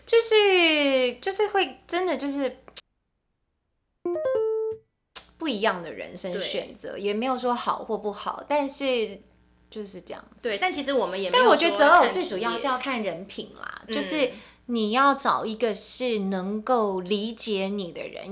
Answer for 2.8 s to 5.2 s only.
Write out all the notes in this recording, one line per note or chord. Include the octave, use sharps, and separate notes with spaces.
F4
D#5
C5
A4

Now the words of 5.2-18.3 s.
不一样的人生对选择，也没有说好或不好，但是就是这样子。对，但其实我们也没有但我觉得择偶最主要是要看人品啦，嗯就是你要找一个是能够理解你的人。